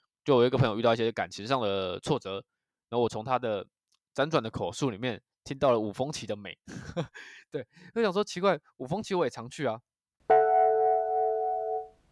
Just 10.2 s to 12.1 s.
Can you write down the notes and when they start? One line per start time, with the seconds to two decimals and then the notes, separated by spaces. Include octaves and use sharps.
10.30 A4 E5 F#5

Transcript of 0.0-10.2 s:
就我一个朋友遇到一些感情上的挫折，然后我从他的辗转的口述里面听到了五峰旗的美，对，就想说奇怪，五峰旗我也常去啊，